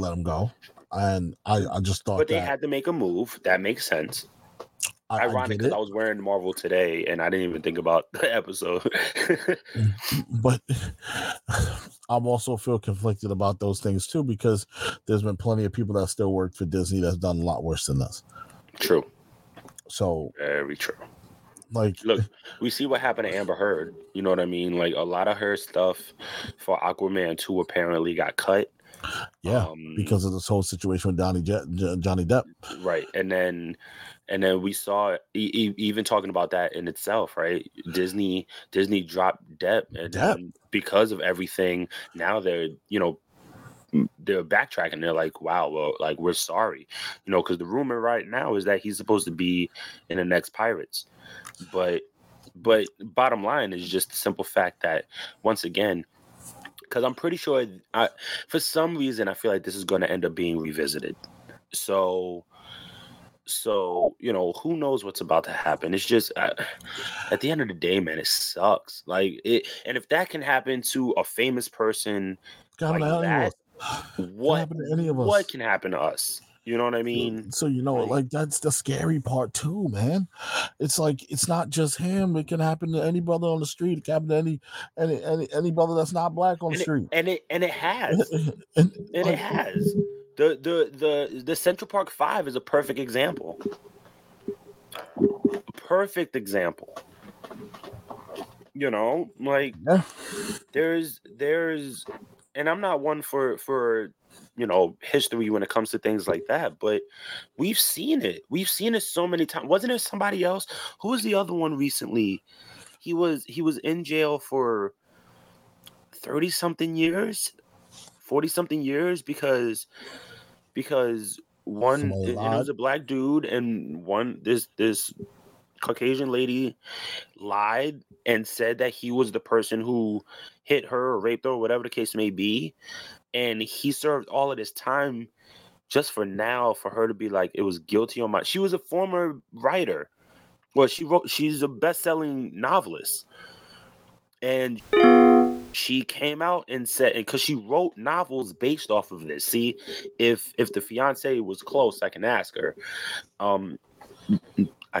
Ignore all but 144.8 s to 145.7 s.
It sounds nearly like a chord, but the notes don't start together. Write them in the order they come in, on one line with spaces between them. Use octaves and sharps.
G#4 F4 F5 B3